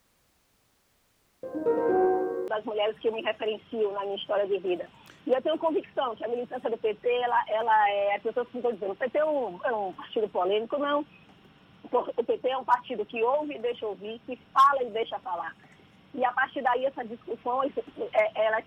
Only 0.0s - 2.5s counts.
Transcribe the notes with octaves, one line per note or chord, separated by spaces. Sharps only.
C5
D#4
A#4
C5
F#4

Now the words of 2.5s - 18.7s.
das mulheres que eu me referencio na minha história de vida. E eu tenho convicção que a militância do PT, ela, ela é, as pessoas ficam dizendo, o PT é um, é um partido polêmico, não. O PT é um partido que ouve e deixa ouvir, que fala e deixa falar. E a partir daí, essas discussões, é, elas